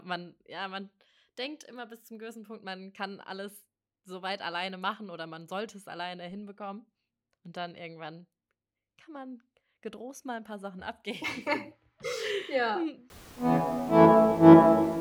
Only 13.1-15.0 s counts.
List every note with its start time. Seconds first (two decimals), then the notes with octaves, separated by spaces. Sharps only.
13.39 C#3 E3 B3
13.88 F#2 E3 A3 E4
14.36 F#2 E3 A3 E4